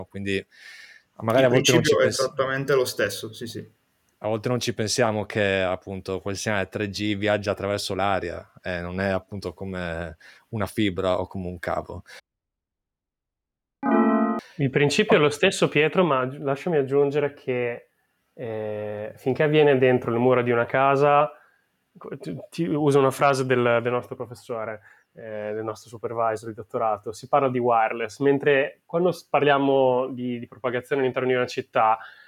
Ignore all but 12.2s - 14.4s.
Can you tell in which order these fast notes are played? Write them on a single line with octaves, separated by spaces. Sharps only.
C#4 A#3 A3 F4 A4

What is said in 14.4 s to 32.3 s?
Il principio è lo stesso Pietro, ma lasciami aggiungere che eh, finché avviene dentro le mura di una casa, ti, ti uso una frase del, del nostro professore, eh, del nostro supervisor di dottorato, si parla di wireless, mentre quando parliamo di, di propagazione all'interno di una città,